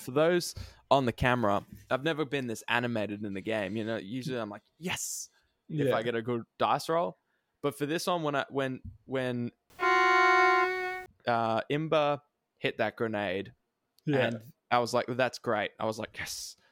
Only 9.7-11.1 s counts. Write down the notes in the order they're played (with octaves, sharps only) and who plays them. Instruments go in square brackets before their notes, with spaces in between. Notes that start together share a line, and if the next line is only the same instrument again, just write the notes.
[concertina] F4 F5 [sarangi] F#4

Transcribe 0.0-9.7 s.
For those on the camera, I've never been this animated in the game. You know, usually I'm like, yes, if I get a good dice roll. But for this one, when I when when